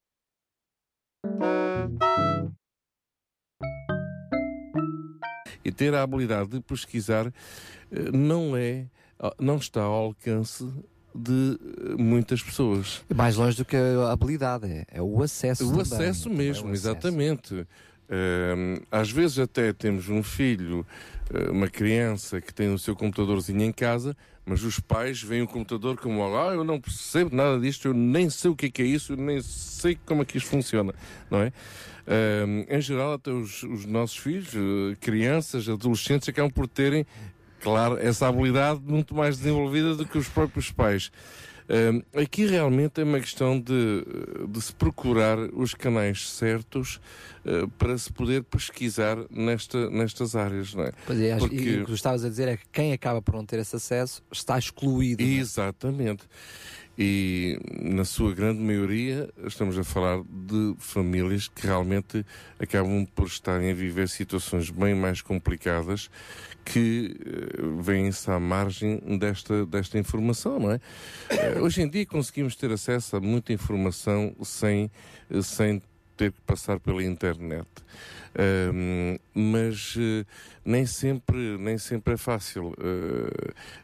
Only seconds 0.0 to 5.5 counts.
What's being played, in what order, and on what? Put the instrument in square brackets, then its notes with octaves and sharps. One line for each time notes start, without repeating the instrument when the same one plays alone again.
[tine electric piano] G3 A3
[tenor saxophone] F#3 [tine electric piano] D#4 B4
[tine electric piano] E2 A#2
[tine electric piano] F#4 A#5 [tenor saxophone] E5
[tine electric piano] G2 C#3 E3
[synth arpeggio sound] C2 C#3 E5 C#7
G2 D3 F#3 D#5 G6
B1 C4 D4 E5 C7
D#3 D#4 E4 E6
F5 A#5 G6 D7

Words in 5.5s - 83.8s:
e ter a habilidade de pesquisar, não é, não está ao alcance de eh, muitas pessoas. Mais longe do que a habilidade, é, é o acesso. O também. acesso É o mesmo, acesso. exatamente. Ahm, às vezes até temos um filho, eh, uma criança que tem o seu computadorzinho em casa, mas os pais veem o computador como, ah, eu não percebo nada disto, eu nem sei o que é, que é isso, eu nem sei como é que isto funciona, não é? Em geral, até os, os nossos filhos, eh, crianças, adolescentes, acabam por terem, claro, essa habilidade muito mais desenvolvida do que os próprios pais. Hum, aqui realmente é uma questão de, de se procurar os canais certos eh, para se poder pesquisar nesta, nestas áreas, não é? Pois é, Porque- E o que tu estavas a dizer é que quem acaba por não ter esse acesso está excluído. é? Exatamente. E na sua grande maioria estamos a falar de famílias que realmente acabam por estarem a viver situações bem mais complicadas que eh, vêm-se à margem desta, desta informação, não é? Eh, hoje em dia conseguimos ter acesso a muita informação sem, sem ter que passar pela internet. Ahm, mas eh, nem sempre nem sempre é fácil Eh,